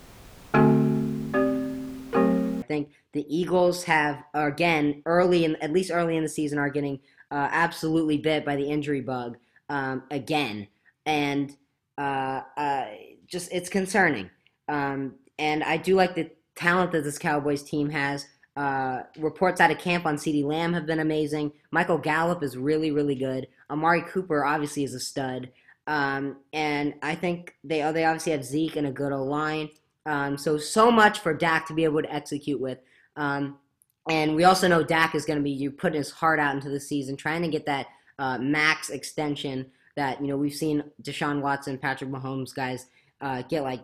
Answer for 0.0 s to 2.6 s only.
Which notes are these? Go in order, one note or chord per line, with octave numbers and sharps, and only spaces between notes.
D3 A3 C4 F#4 A4
C4 G4 D5
F#3 A3 C4 G4 A#4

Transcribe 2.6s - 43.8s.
think the Eagles have again early in at least early in the season are getting uh, absolutely bit by the injury bug um, again, and uh, uh, just it's concerning. Um, and I do like the talent that this Cowboys team has. Uh, reports out of camp on CeeDee Lamb have been amazing. Michael Gallup is really, really good. Amari Cooper obviously is a stud. Um, and I think they they obviously have Zeke and a good O line. Um, so so much for Dak to be able to execute with. Um, and we also know Dak is going to be you putting his heart out into the season, trying to get that uh, max extension that you know we've seen Deshaun Watson, Patrick Mahomes guys uh, get like